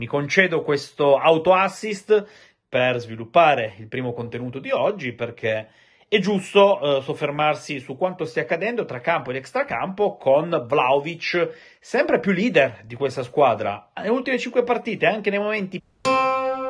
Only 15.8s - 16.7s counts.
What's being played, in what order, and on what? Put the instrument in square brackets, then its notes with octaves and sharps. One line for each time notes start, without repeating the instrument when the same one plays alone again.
[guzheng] C4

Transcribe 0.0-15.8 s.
concedo questo auto-assist per sviluppare il primo contenuto di oggi perché è giusto eh, soffermarsi su quanto stia accadendo tra campo ed extracampo con Vlaovic sempre più leader di questa squadra. Nelle ultime cinque partite, anche nei momenti